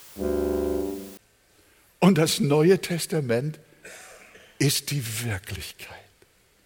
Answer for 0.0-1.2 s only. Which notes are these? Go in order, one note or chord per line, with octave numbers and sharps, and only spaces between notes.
D2 G2